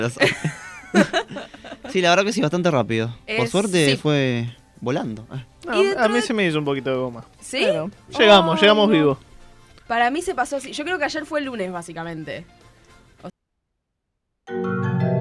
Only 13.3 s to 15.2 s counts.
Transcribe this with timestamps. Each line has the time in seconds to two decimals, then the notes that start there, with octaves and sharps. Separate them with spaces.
14.47 G#2 F#3 A#3 F#4 A#4 G5
14.64 A2 C3 G5 C#6 F6 F#6
14.83 C#3 F3 G5 A5 G#6
15.00 F#4 G4 A#4 B4 D#5 E5